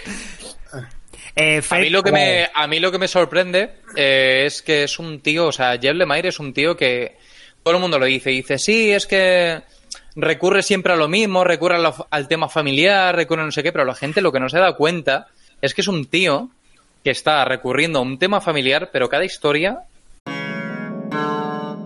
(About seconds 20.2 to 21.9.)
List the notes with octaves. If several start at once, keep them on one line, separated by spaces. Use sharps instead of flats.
C#3 E3 G#3
F#3 A3
G#3 B3
F#3 A3
D3 E3 G#3